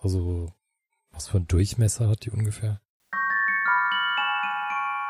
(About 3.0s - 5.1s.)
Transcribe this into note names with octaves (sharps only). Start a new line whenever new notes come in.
C#6 E6 G6 A#6
A6
C#7
B5 D6 F6
F#7
G#5 C#6 F#6 E7
D#7
C#6 F6 D7